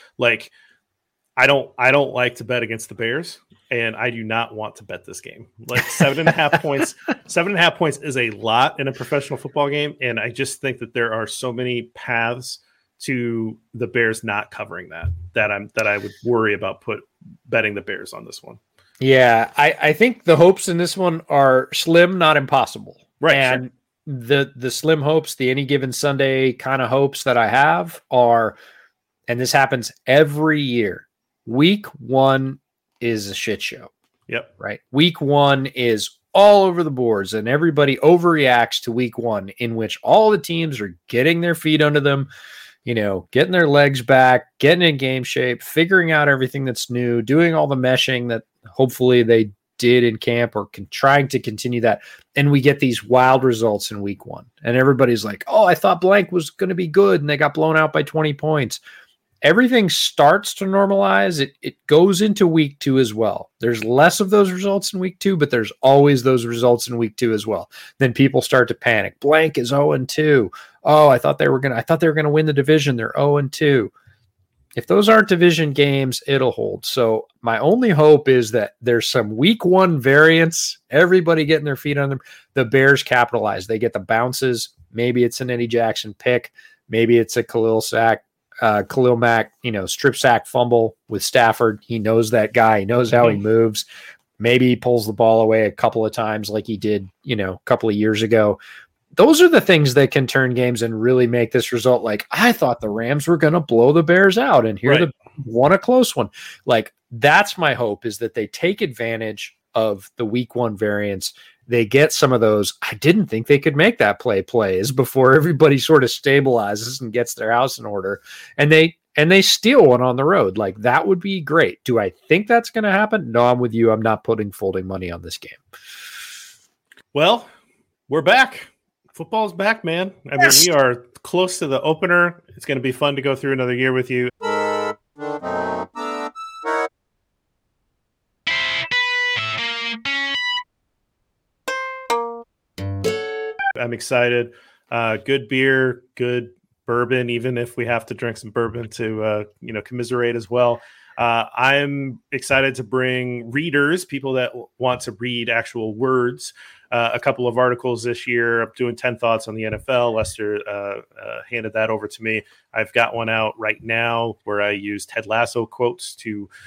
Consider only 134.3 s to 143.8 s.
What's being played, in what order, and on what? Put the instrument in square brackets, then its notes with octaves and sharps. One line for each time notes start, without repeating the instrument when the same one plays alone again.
[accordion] G#2 G#3 A4 A#4 B5 E6
D3 D#3 D4
F#2 B2 F#3 A3 C4 D#4
A3 B3 D4 A#5 D6 E6
E6
D#4 E4 A#4 C#5 F#5
[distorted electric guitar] E4 C5
B4
A2 E5
A#3
C#4
B5
[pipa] C5
A#3
[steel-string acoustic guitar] G2
A4 C#5 F#5
[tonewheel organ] G5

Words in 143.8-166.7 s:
I'm excited. Uh, good beer, good bourbon, even if we have to drink some bourbon to uh, you know commiserate as well. Uh, I'm excited to bring readers, people that w- want to read actual words, uh, a couple of articles this year. I'm doing 10 thoughts on the NFL. Lester uh, uh, handed that over to me. I've got one out right now where I use Ted Lasso quotes to